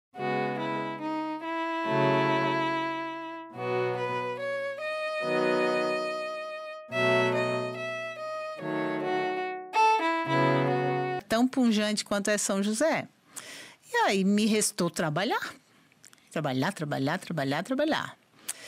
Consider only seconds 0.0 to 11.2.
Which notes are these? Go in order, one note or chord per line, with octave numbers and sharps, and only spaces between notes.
C#3 G#3 B3 F#4
E4
D#4
E4
C#3 F#3 A3
B2 F#3 B3 F#4
B4
C#5
D#5
D#3 F#3 B3
B2 F#3 A3 E5
D#5
E5
D#5
D#3 F#3 A3 C#5
F#4
A4
E4
C#3 F#3 B3 E4
F#4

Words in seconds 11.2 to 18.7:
tão punjante quanto é São José. E aí me restou trabalhar. Trabalhar, trabalhar, trabalhar, trabalhar.